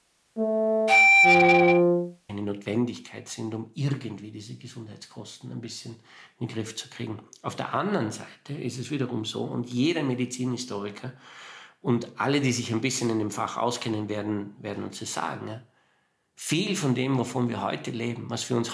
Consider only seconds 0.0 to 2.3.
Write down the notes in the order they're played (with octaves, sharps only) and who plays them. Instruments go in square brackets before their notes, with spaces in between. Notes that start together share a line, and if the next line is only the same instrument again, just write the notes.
[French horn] A3
[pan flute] G5
[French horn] F3